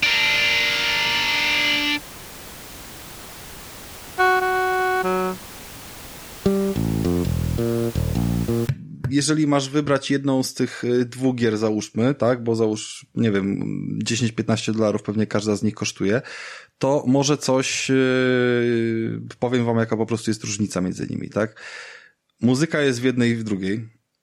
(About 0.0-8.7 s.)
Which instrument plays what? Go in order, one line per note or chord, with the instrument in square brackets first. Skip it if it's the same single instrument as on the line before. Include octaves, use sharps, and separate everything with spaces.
[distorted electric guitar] D4 A#4
[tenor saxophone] F#4
F#4
F#3
[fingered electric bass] G3
A1
F2
E1
A#2
D#1
A#1
A#2